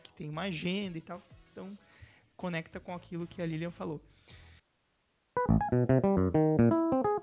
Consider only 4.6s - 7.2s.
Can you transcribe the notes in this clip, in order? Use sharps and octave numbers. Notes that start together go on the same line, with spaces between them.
B4
A1
G#5
B2
C3
G3
F#2
D#3
A#2
E4
C4
G#4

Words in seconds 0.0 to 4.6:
Que tem uma agenda e tal. Então, conecta com aquilo que a Lilian falou.